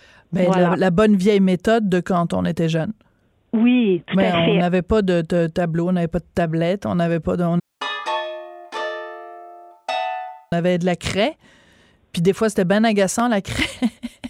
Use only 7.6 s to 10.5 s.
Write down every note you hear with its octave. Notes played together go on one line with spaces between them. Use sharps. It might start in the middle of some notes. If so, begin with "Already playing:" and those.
G#4 D5 B5 D#6
F4 D#5 A5 C#6
F4 A4 D5 D#5
E5 F#5 A5 D#6